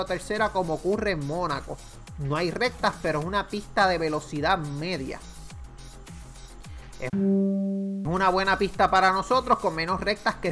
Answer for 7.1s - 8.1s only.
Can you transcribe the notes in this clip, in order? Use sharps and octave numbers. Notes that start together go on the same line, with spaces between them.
G3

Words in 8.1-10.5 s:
una buena pista para nosotros con menos rectas que